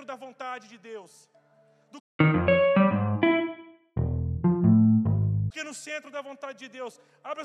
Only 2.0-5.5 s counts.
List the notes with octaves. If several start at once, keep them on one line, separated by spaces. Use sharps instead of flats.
D#3
F2
C#5
G3
G#2
E4
E1
F3
A2
G#1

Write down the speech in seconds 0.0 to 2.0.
da vontade de Deus do